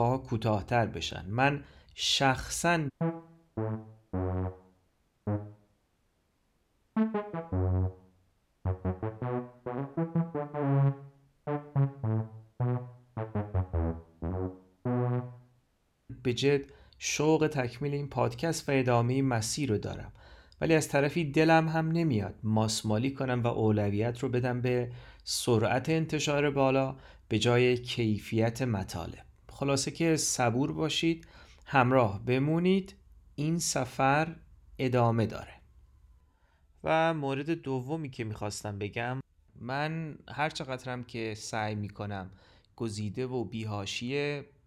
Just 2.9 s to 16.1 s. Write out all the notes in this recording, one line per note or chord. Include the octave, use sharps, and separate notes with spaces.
E3
A2
F#2
G#2
A3
G#3
E3
F#2
F#2
F#2
A2
B2
B2
C#3
E3
E3
D3
D3
C#3
D3
C#3
A2
B2
A2
G#2
F#2
E2
E2
F#2
B2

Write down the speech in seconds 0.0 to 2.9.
ها کوتاهتر بشن. من شخصا